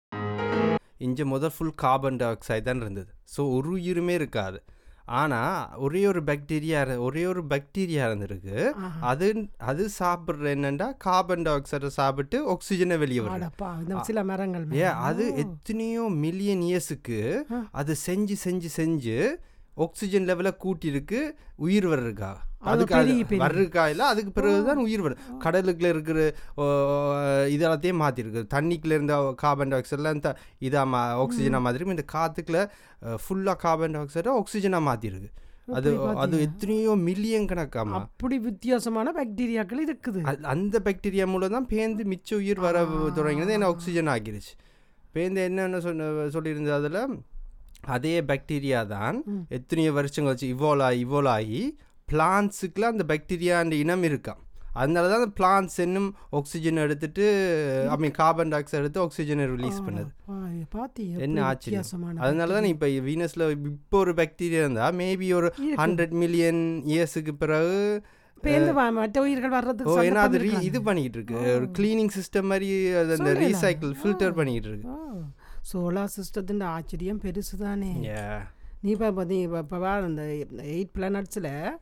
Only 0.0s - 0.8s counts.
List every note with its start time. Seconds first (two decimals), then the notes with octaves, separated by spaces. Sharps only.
0.12 G#2
0.38 G#4 A#4
0.52 E3 A3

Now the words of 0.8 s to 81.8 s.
இங்கே முதல் ஃபுல் கார்பன் டை ஆக்சைடு தான் இருந்தது. ஸோ ஒரு உயிருமே இருக்காது. ஆனால் ஒரே ஒரு பாக்டீரியா ஒரே ஒரு பாக்டீரியா இருந்திருக்கு. அது அது சாப்பிட்ற என்னன்னா கார்பன் டை ஆக்சைடை சாப்பிட்டு ஆக்சிஜனை வெளியே இந்த சில மரங்கள் ஏ அது எத்தனையோ மில்லியன் இயர்ஸுக்கு அது செஞ்சு செஞ்சு செஞ்சு ஆக்சிஜன் லெவலை கூட்டியிருக்கு உயிர் வர்றதுக்கா அதுக்கு. வர்றதுக்கா இல்லை அதுக்கு பிறகுதான் உயிர் வரும். கடலுக்குள்ள இருக்கிற இதெல்லாத்தையும் மாற்றிருக்கு தண்ணிக்குள்ள இருந்த கார்பன் டை ஆக்சைட்லாம் த இதாக மா ஆக்சிஜனாக மாற்றிருக்கு இந்த காற்றுக்குள்ள ஃபுல்லாக கார்பன் டை ஆக்சைடை ஆக்சிஜனாக மாற்றிருக்கு அது அது எத்தனையோ மில்லியன் கணக்காமா அப்படி வித்தியாசமான பாக்டீரியாக்கள் இருக்குது. அந்த பாக்டீரியா மூலம் தான் பேந்து மிச்ச உயிர் வர தொடங்கினது. என்ன ஆக்சிஜன் ஆகிருச்சு. பேந்து என்னென்ன சொன்ன சொல்லியிருந்தது அதில் அதே பாக்டீரியா தான் எத்தனையோ வருஷம் கழிச்சு இவால்வ் ஆகி இவால்வ் ஆகி பிளான்ஸுக்குள்ள அந்த பாக்டீரியான்ற இனம் இருக்காம் அதனால தான் அந்த பிளான்ஸ் இன்னும் ஆக்சிஜன் எடுத்துட்டு I mean carbon டை ஆக்சைடு எடுத்து ஆக்சிஜனை ரிலீஸ் பண்ணுது. என்ன ஆச்சரியம். வித்தியாசமான அதனால தான் இப்போ வீனஸில் இப்போ ஒரு பாக்டீரியா இருந்தால் மேபி ஒரு ஹண்ட்ரட் மில்லியன் இயர்ஸுக்கு பிறகு ஏன்னா அது. இது பண்ணிக்கிட்டு இருக்கு. ஒரு கிளீனிங் சிஸ்டம் மாதிரி அது அந்த. ரீசைக்கிள் ஃபில்டர் பண்ணிக்கிட்டு இருக்கு. சோலார் சிஸ்டத்தின் ஆச்சரியம் பெருசு தானே Yeah. நீ இப்போ பார்த்தீ இப்போ இப்போ வேறு இந்த எயிட் பிளானட்ஸில்